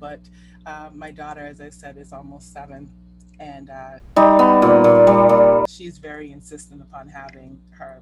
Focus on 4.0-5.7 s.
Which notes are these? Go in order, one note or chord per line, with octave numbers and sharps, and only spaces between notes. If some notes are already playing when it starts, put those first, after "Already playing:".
G3 D#4
B3
A#2
A#2
G3
A#2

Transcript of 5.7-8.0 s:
she's very insistent upon having her